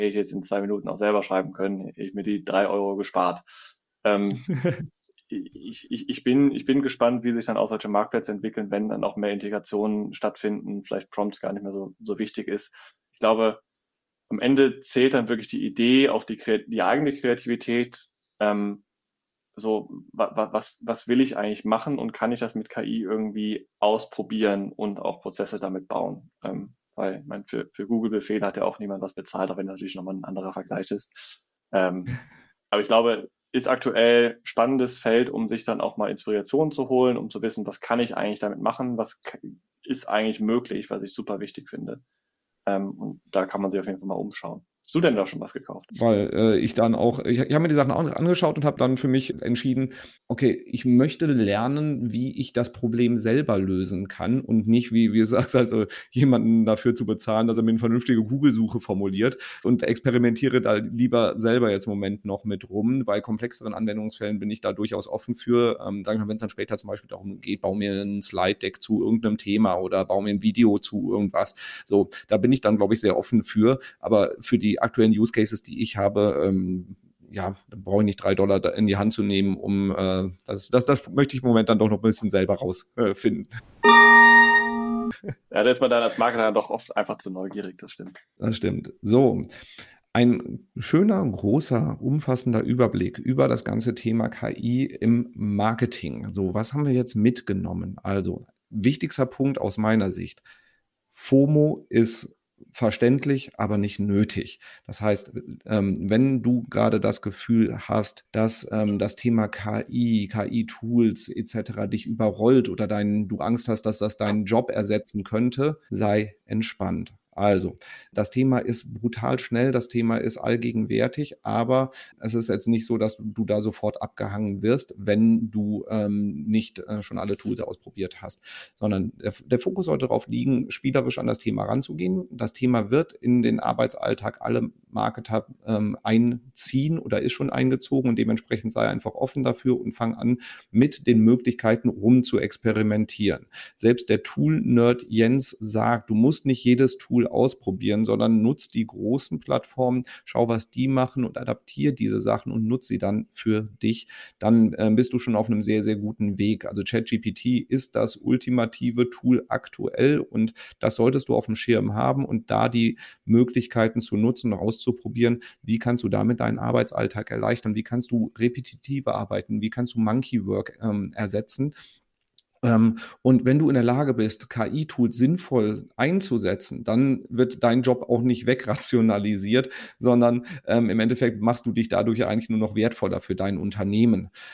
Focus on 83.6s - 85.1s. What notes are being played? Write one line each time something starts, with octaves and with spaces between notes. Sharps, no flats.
A#3 G#4 A#5 D6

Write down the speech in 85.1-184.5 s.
Äh, ja, da ist man dann als Marketer dann doch oft einfach zu neugierig, das stimmt. Das stimmt. So. Ein schöner, großer, umfassender Überblick über das ganze Thema KI im Marketing. So, was haben wir jetzt mitgenommen? Also, wichtigster Punkt aus meiner Sicht. FOMO ist verständlich, aber nicht nötig. Das heißt, ähm, wenn du gerade das Gefühl hast, dass ähm, das Thema KI, KI-Tools etc. dich überrollt oder dein, du Angst hast, dass das deinen Job ersetzen könnte, sei entspannt. Also, das Thema ist brutal schnell, das Thema ist allgegenwärtig, aber es ist jetzt nicht so, dass du da sofort abgehangen wirst, wenn du ähm, nicht äh, schon alle Tools ausprobiert hast, sondern der, der, Fokus sollte darauf liegen, spielerisch an das Thema ranzugehen. Das Thema wird in den Arbeitsalltag alle Marketer ähm, einziehen oder ist schon eingezogen und dementsprechend sei einfach offen dafür und fang an, mit den Möglichkeiten rum zu experimentieren. Selbst der Tool-Nerd Jens sagt, du musst nicht jedes Tool Ausprobieren, sondern nutz die großen Plattformen, schau, was die machen und adaptiere diese Sachen und nutze sie dann für dich. Dann äh, bist du schon auf einem sehr, sehr guten Weg. Also ChatGPT ist das ultimative Tool aktuell und das solltest du auf dem Schirm haben und da die Möglichkeiten zu nutzen und auszuprobieren, wie kannst du damit deinen Arbeitsalltag erleichtern, wie kannst du repetitive arbeiten, wie kannst du Monkey Work ähm, ersetzen und wenn du in der Lage bist, KI-Tools sinnvoll einzusetzen, dann wird dein Job auch nicht wegrationalisiert, sondern ähm, im Endeffekt machst du dich dadurch eigentlich nur noch wertvoller für dein Unternehmen.